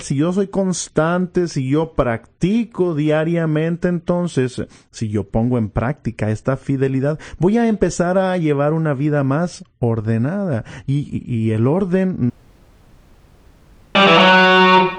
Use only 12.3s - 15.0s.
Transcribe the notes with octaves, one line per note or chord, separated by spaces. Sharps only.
G3
E3
F#3